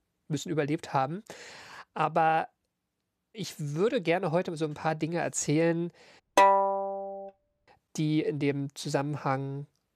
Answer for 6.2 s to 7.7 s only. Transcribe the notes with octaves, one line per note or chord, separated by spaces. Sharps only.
G3